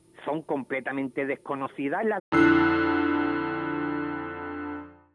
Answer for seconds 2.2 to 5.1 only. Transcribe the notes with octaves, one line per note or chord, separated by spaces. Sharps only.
F2 D3 E4 E6 F#6 C7